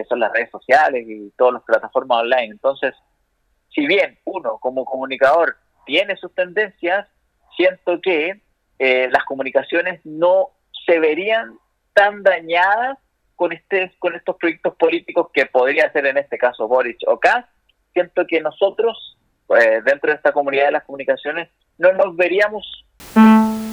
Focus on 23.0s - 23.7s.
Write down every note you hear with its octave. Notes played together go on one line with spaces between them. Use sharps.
A3